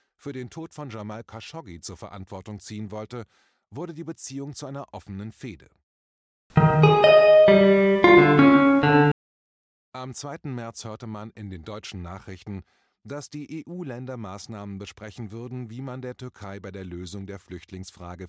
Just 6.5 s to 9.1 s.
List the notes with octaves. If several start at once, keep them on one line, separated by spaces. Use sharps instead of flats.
D#3
G#4
D#5
G3
F4
D3
C#4
D3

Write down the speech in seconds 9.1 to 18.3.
Am 2. März hörte man in den deutschen Nachrichten, dass die EU-Länder Maßnahmen besprechen würden, wie man der Türkei bei der Lösung der Flüchtlingsfrage